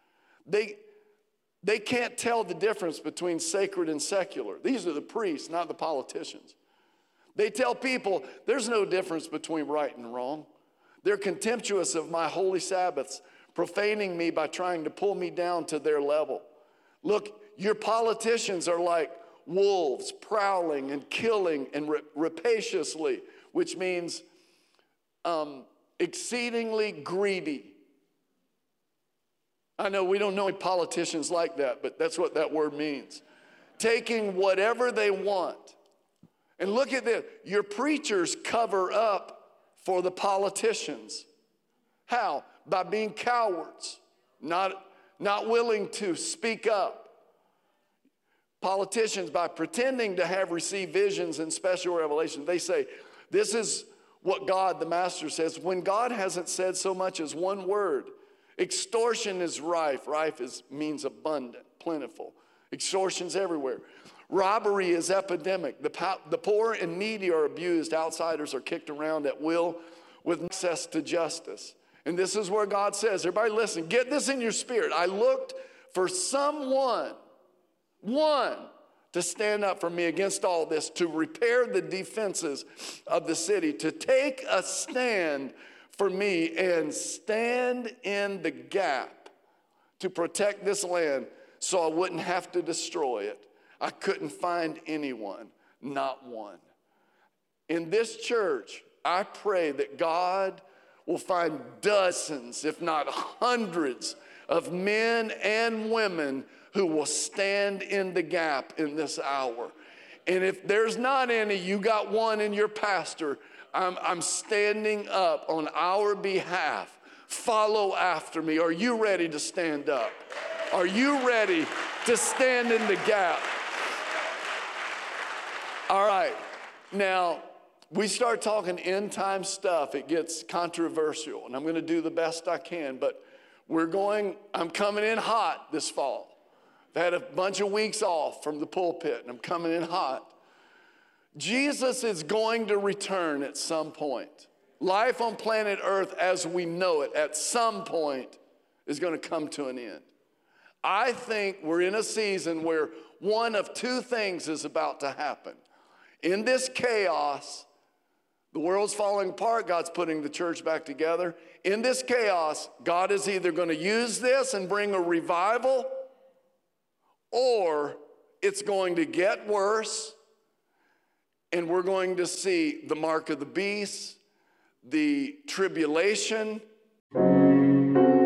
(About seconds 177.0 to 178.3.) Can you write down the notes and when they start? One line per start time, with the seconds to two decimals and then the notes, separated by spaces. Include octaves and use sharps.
177.15 C#3 F#3 C4 D#4 F#4 C5
177.95 C4 F#4 A4 C5